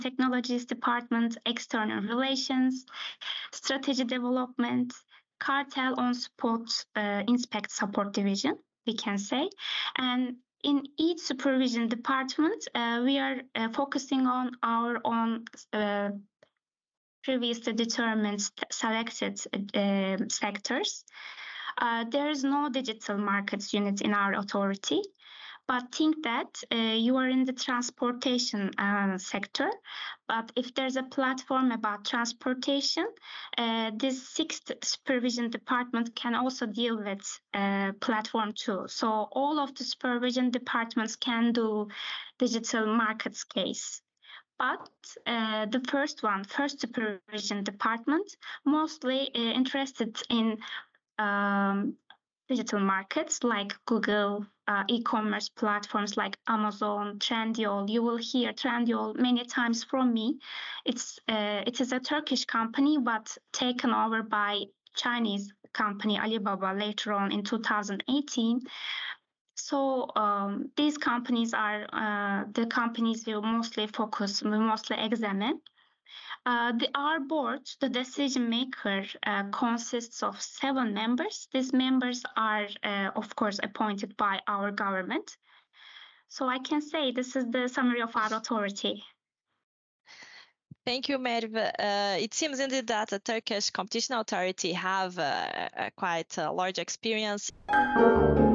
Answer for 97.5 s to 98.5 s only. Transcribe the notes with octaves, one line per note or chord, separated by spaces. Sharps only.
G#5 G6
G3 A#3 A4 A#4
D2
A3 C4 G#4